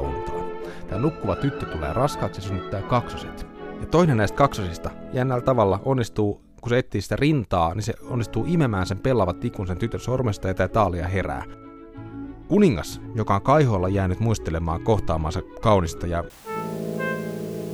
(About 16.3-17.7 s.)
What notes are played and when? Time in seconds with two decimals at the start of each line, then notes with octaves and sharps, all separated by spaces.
16.46 A1 A2 E3 G#3 A4
16.99 C5